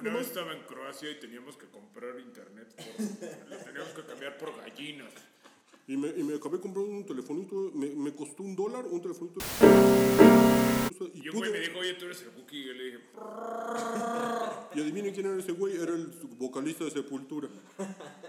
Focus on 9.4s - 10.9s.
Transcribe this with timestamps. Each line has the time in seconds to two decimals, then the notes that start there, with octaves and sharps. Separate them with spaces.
9.61 C3 G3 A#3
10.19 C3 G3 A#3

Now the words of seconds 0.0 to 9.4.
Una vez estaba en Croacia y teníamos que comprar internet. Por, lo teníamos que cambiar por gallinas. Y me, y me acabé comprando un telefonito, me, me costó un dólar, un telefonito